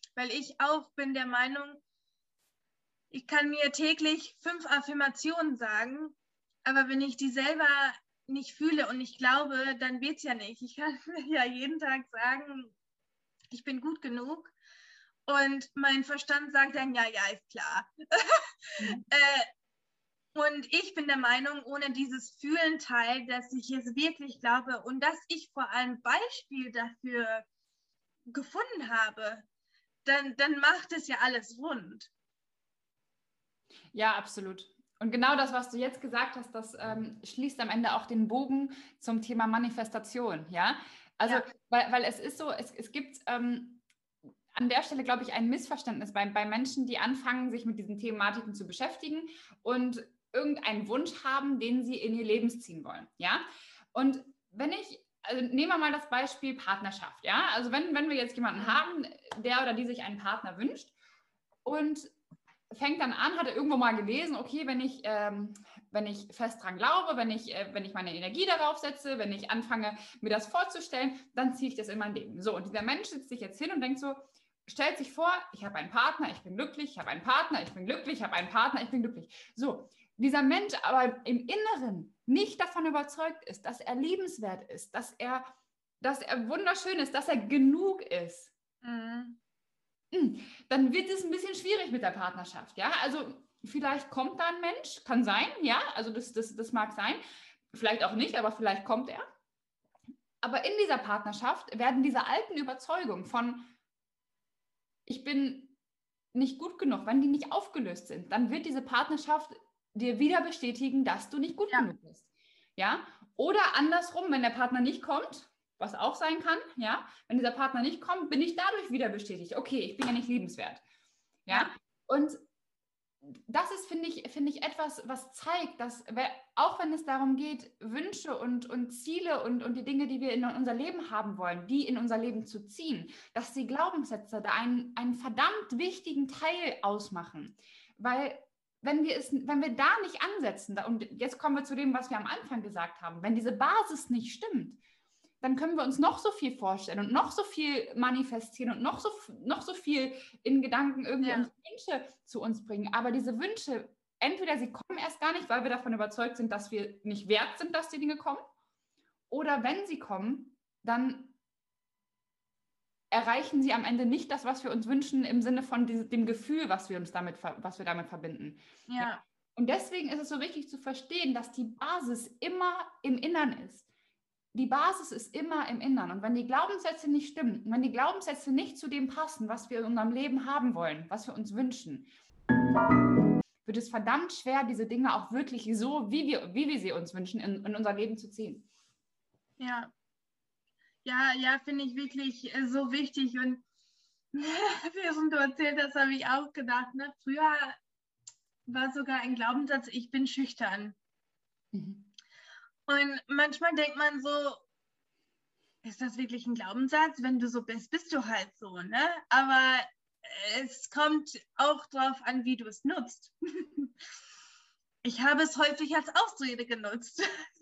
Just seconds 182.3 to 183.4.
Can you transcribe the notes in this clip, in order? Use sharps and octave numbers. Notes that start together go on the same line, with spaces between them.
F1 B2 A5 G#6
D#5 E5 A#5 B5 D6 F6
B1 D3 D#6 B6
D3 E3 G#3 B3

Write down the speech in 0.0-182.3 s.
Weil ich auch bin der Meinung, ich kann mir täglich fünf Affirmationen sagen, aber wenn ich die selber nicht fühle und nicht glaube, dann wird es ja nicht. Ich kann mir ja jeden Tag sagen, ich bin gut genug und mein Verstand sagt dann, ja, ja, ist klar. Mhm. äh, und ich bin der Meinung, ohne dieses Fühlen-Teil, dass ich es wirklich glaube und dass ich vor allem Beispiel dafür gefunden habe, dann, dann macht es ja alles rund. Ja, absolut. Und genau das, was du jetzt gesagt hast, das ähm, schließt am Ende auch den Bogen zum Thema Manifestation. Ja, also, ja. Weil, weil es ist so, es, es gibt ähm, an der Stelle, glaube ich, ein Missverständnis bei, bei Menschen, die anfangen, sich mit diesen Thematiken zu beschäftigen und irgendeinen Wunsch haben, den sie in ihr Leben ziehen wollen. Ja? Und wenn ich, also nehmen wir mal das Beispiel Partnerschaft. Ja? Also wenn, wenn wir jetzt jemanden haben, der oder die sich einen Partner wünscht und fängt dann an, hat er irgendwo mal gelesen, okay, wenn ich, ähm, wenn ich fest dran glaube, wenn ich, äh, wenn ich meine Energie darauf setze, wenn ich anfange, mir das vorzustellen, dann ziehe ich das in mein Leben. So, und dieser Mensch sitzt sich jetzt hin und denkt so, stellt sich vor, ich habe einen Partner, ich bin glücklich, ich habe einen Partner, ich bin glücklich, ich habe einen Partner, ich bin glücklich. So, dieser Mensch aber im Inneren nicht davon überzeugt ist, dass er liebenswert ist, dass er, dass er wunderschön ist, dass er genug ist, mhm. Hm, dann wird es ein bisschen schwierig mit der Partnerschaft. Ja, also vielleicht kommt da ein Mensch, kann sein, ja, also das, das, das mag sein, vielleicht auch nicht, aber vielleicht kommt er. Aber in dieser Partnerschaft werden diese alten Überzeugungen von ich bin nicht gut genug, wenn die nicht aufgelöst sind, dann wird diese Partnerschaft dir wieder bestätigen, dass du nicht gut ja. genug bist. Ja? Oder andersrum, wenn der Partner nicht kommt, was auch sein kann, ja, wenn dieser Partner nicht kommt, bin ich dadurch wieder bestätigt, okay, ich bin ja nicht liebenswert. Ja? ja. Und das ist, finde ich, finde ich, etwas, was zeigt, dass auch wenn es darum geht, Wünsche und, und Ziele und, und die Dinge, die wir in unser Leben haben wollen, die in unser Leben zu ziehen, dass die Glaubenssätze da einen, einen verdammt wichtigen Teil ausmachen. Weil wenn wir es, wenn wir da nicht ansetzen, und jetzt kommen wir zu dem, was wir am Anfang gesagt haben, wenn diese Basis nicht stimmt, dann können wir uns noch so viel vorstellen und noch so viel manifestieren und noch so, noch so viel in Gedanken irgendwie ja. Wünsche zu uns bringen. Aber diese Wünsche, entweder sie kommen erst gar nicht, weil wir davon überzeugt sind, dass wir nicht wert sind, dass die Dinge kommen, oder wenn sie kommen, dann erreichen sie am Ende nicht das, was wir uns wünschen, im Sinne von dem Gefühl, was wir uns damit, was wir damit verbinden. Ja. Und deswegen ist es so wichtig zu verstehen, dass die Basis immer im Innern ist. Die Basis ist immer im Innern. Und wenn die Glaubenssätze nicht stimmen, wenn die Glaubenssätze nicht zu dem passen, was wir in unserem Leben haben wollen, was wir uns wünschen,